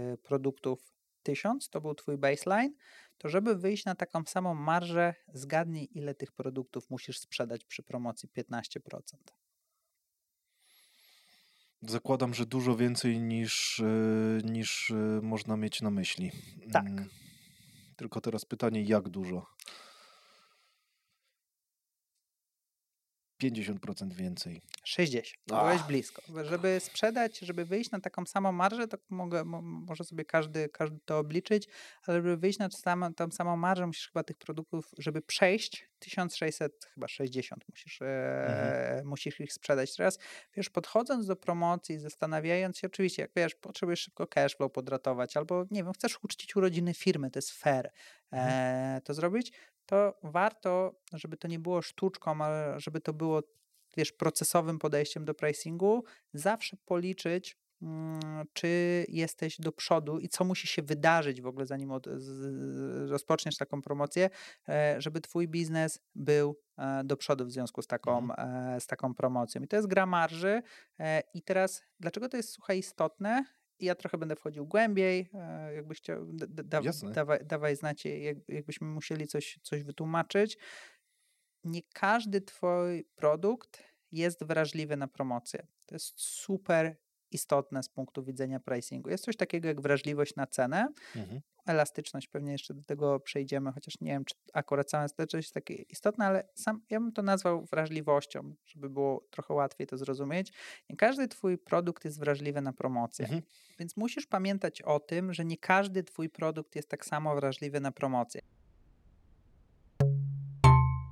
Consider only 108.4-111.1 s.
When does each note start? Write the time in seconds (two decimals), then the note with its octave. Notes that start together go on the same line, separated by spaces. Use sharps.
110.00 C#3
110.64 D#2 C3 A5 C6 C#7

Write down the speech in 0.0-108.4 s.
produktów 1000, to był twój baseline, to żeby wyjść na taką samą marżę, zgadnij ile tych produktów musisz sprzedać przy promocji 15%. Zakładam, że dużo więcej niż, niż można mieć na myśli. Tak. Tylko teraz pytanie, jak dużo? 50% więcej. 60. Byłeś blisko. Żeby sprzedać, żeby wyjść na taką samą marżę, to mogę, może sobie każdy, każdy to obliczyć, ale żeby wyjść na samą, tą samą marżę, musisz chyba tych produktów, żeby przejść 1600, chyba 60 musisz, mhm. e, musisz ich sprzedać. Teraz, wiesz, podchodząc do promocji, zastanawiając się, oczywiście, jak wiesz, potrzebujesz szybko cashflow podratować, albo nie wiem, chcesz uczcić urodziny firmy, to jest fair mhm. e, to zrobić, to warto, żeby to nie było sztuczką, ale żeby to było wiesz, procesowym podejściem do pricingu, zawsze policzyć, mm, czy jesteś do przodu i co musi się wydarzyć w ogóle, zanim od, z, rozpoczniesz taką promocję, e, żeby twój biznes był e, do przodu w związku z taką, mhm. E, z taką promocją. I to jest gra marży. I teraz, dlaczego to jest, słuchaj, istotne? Ja trochę będę wchodził głębiej, e, jakbyś chciał, da, dawaj, dawaj znacie, jak, jakbyśmy musieli coś, coś wytłumaczyć. Nie każdy twój produkt jest wrażliwy na promocję. To jest super istotne z punktu widzenia pricingu. Jest coś takiego jak wrażliwość na cenę. Mhm. Elastyczność, pewnie jeszcze do tego przejdziemy, chociaż nie wiem, czy akurat sama elastyczność jest takie istotna, ale sam ja bym to nazwał wrażliwością, żeby było trochę łatwiej to zrozumieć. Nie każdy twój produkt jest wrażliwy na promocję, mhm. więc musisz pamiętać o tym, że nie każdy twój produkt jest tak samo wrażliwy na promocję.